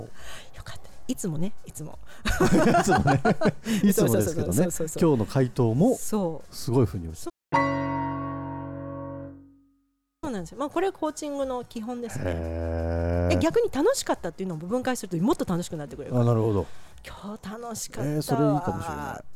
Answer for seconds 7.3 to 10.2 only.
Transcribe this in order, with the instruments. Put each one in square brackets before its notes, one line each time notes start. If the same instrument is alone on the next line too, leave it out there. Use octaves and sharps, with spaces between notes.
[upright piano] F#1 C#4 A#5 C#6 B6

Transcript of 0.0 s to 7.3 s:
よかった。いつもねいつも。いつもね。いつもですけどね。今日の回答もそう。すごい腑に落ちた。